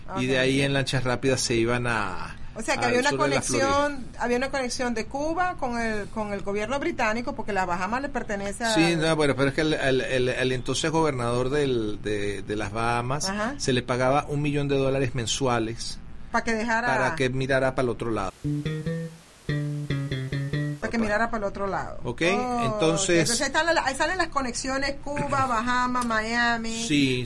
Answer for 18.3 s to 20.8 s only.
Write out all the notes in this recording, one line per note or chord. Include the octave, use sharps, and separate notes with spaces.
D3
D#3
E3
D3
C#3
C3
C#3
D3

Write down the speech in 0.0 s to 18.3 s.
y de ahí en lanchas rápidas se iban a O sea que había una conexión, había una conexión de Cuba con el con el gobierno británico porque las Bahamas le pertenece a Sí, no, bueno, pero es que el, el- el- el entonces gobernador del- de, de las Bahamas Ajá. se le pagaba un millón de dólares mensuales para que dejara para que mirara para el otro lado.